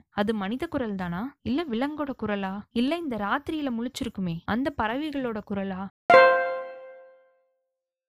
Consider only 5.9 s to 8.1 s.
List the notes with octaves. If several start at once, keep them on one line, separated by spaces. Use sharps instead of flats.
C5 F5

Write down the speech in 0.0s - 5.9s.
அது மனித குரல் தானா? இல்ல விலங்கோட குரலா? இல்ல இந்த ராத்திரியில முழிச்சிருக்குமே அந்த பறவைகளோட குரலா?